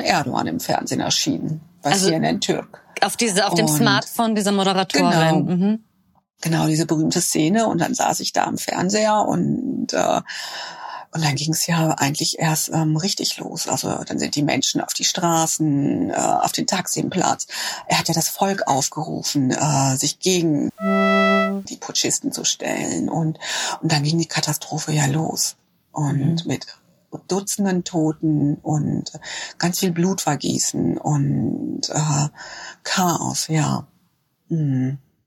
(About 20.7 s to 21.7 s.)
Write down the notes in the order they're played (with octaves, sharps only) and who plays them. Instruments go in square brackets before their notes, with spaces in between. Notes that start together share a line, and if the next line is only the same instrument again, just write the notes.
[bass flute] G3 [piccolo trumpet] E5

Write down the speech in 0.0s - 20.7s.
Erdogan im Fernsehen erschienen, bei also CNN Türk. Auf, diese, auf dem Smartphone dieser Moderatorin. Genau, mhm. genau, diese berühmte Szene. Und dann saß ich da am Fernseher und äh, und dann ging es ja eigentlich erst ähm, richtig los. Also dann sind die Menschen auf die Straßen, äh, auf den Taximplatz. Er hat ja das Volk aufgerufen, äh, sich gegen